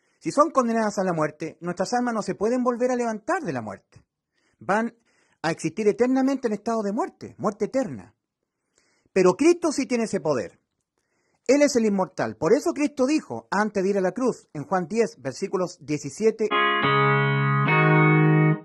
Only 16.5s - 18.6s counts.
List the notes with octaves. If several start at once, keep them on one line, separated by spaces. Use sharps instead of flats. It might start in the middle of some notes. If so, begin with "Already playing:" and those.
Already playing: G#3 C#4 F4 G#4 C#5
C#3 G#3 C#4
D#3 G#3 D#4 F#4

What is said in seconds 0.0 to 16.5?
Si son condenadas a la muerte, nuestras almas no se pueden volver a levantar de la muerte. Van a existir eternamente en estado de muerte, muerte eterna. Pero Cristo sí tiene ese poder. Él es el inmortal. Por eso Cristo dijo, antes de ir a la cruz, en Juan 10, versículos 17